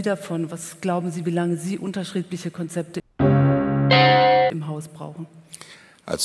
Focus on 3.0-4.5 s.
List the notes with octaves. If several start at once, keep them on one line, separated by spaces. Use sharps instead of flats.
C#2 G4 C#5
C5 F#5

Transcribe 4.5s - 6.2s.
im Haus brauchen? Also